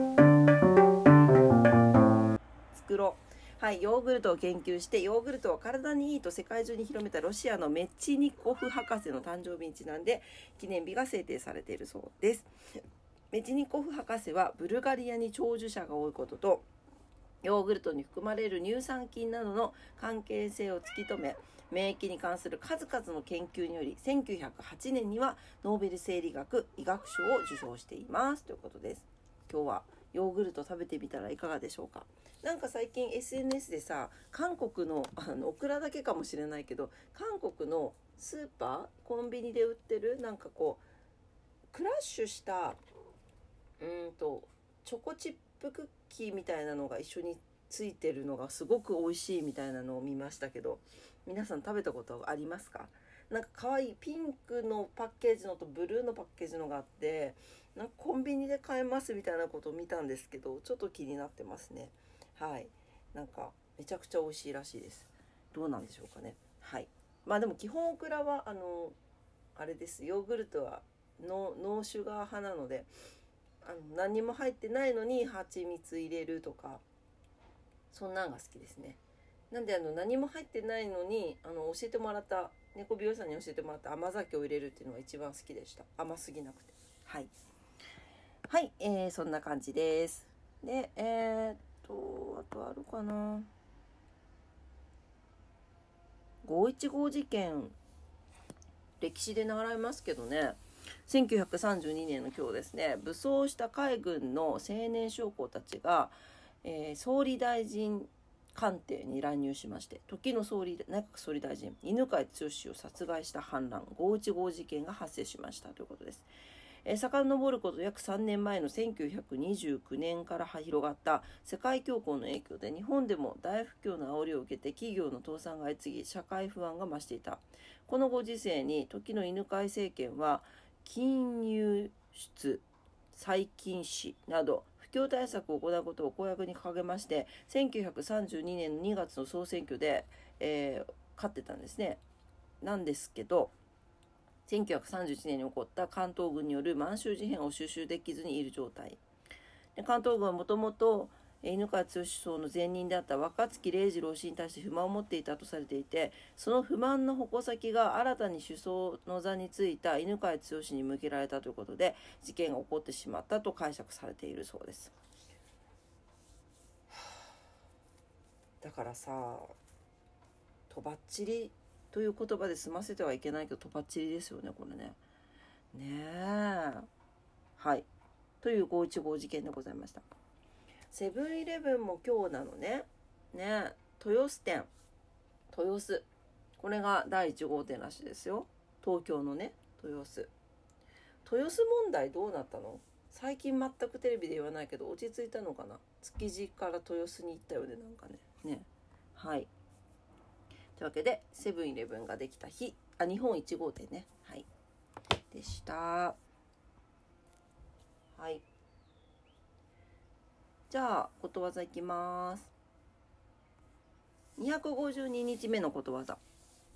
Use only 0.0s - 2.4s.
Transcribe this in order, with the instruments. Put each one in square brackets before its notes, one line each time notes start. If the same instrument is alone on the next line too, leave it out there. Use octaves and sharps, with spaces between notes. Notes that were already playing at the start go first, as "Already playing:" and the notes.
Already playing: [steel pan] C4
[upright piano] D3 [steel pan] D5
[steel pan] D5
[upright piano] F#3
[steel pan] G4
[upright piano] D3 [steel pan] D5
[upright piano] C3
[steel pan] C4
[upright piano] A#2
[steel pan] D5
[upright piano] A#2
[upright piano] A2 [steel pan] C4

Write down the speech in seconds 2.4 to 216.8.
作ろう。はいヨーグルトを研究してヨーグルトは体にいいと世界中に広めたロシアのメッチニコフ博士の誕生日にちなんで記念日が制定されているそうです。メチニコフ博士はブルガリアに長寿者が多いこととヨーグルトに含まれる乳酸菌などの関係性を突き止め、免疫に関する数々の研究により、1908年にはノーベル生理学医学賞を受賞しています。ということです。今日はヨーグルト食べてみたらいかがでしょうか？なんか最近 SNS でさ韓国のあのオクラだけかもしれないけど韓国のスーパーコンビニで売ってるなんかこうクラッシュした うんとチョコチップクッキみたいなのが一緒についてるのがすごく美味しいみたいなのを見ましたけど皆さん食べたことありますか？なんか可愛いピンクのパッケージのとブルーのパッケージのがあってなんかコンビニで買えますみたいなことを見たんですけどちょっと気になってますね。はい。なんかめちゃくちゃ美味しいらしいです。どうなんでしょうかね。はい。まあでも基本オクラはあのあれです。ヨーグルトはノーシュガー派なのであの何にも入ってないのに蜂蜜入れるとかそんなんが好きですね。なんであの何も入ってないのにあの教えてもらった猫美容師さんに教えてもらった甘酒を入れるっていうのが一番好きでした。甘すぎなくて。はい。はい、えー、そんな感じです。でえー、っとあとあるかな。515事件 歴史で習いますけどね。1932年の今日ですね武装した海軍の青年将校たちが、えー、総理大臣 官邸に乱入しまして時の総理内閣総理大臣犬飼剛を殺害した反乱515事件が発生しましたということです。えー、遡ること約3年前の1929年から広がった世界恐慌の影響で日本でも大不況の煽りを受けて企業の倒産が相次ぎ社会不安が増していた このご時世に時の犬飼政権は金融出 再禁止など不況対策を行うことを公約に掲げまして1932年の2月の総選挙で、えー、勝ってたんですね。なんですけど 1931年に起こった関東軍による満州事変を収集できずにいる状態。で関東軍はもともと犬飼剛首相の前任であった若槻礼次郎氏に対して不満を持っていたとされていてその不満の矛先が新たに首相の座についた犬飼剛に向けられたということで事件が起こってしまったと解釈されているそうです。だからさとばっちりという言葉で済ませてはいけないけどとばっちりですよねこれね。ねえ。はい。という515事件でございました。セブンイレブンも今日なのね。ね。豊洲店。豊洲。これが第1号店らしいですよ。東京のね、豊洲。豊洲問題どうなったの？最近全くテレビで言わないけど落ち着いたのかな？築地から豊洲に行ったよねなんかね。ね。はい。というわけでセブンイレブンができた日。あ日本1号店ね。はい。でした。はい。じゃあ、ことわざいきます。252日目のことわざ。